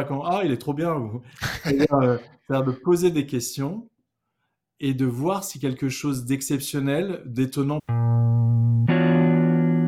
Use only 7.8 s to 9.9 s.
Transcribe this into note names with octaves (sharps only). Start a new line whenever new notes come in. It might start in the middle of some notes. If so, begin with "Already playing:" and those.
A#2
E3 B3 D4 F4 F#4 C#5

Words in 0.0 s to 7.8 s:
comme ah il est trop bien. C'est-à-dire de poser des questions et de voir si quelque chose d'exceptionnel, d'étonnant